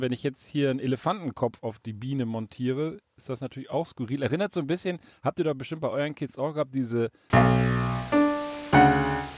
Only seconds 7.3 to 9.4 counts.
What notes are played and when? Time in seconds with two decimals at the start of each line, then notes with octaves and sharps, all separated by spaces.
7.33 B1 F5
8.12 D4
8.73 D2 C#3 F#5